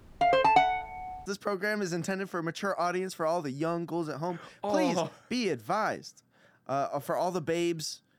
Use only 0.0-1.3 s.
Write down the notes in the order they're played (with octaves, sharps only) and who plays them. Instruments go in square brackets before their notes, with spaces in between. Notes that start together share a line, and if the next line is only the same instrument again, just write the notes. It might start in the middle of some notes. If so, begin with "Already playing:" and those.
[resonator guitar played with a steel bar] F5
C5
A5
F#5